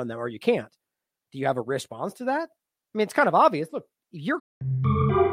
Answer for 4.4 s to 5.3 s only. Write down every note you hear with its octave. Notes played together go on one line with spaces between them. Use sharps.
C3
F2 C#3 G#3 A4 C#6 D6
F#4 G4 F5 G5 B5 D6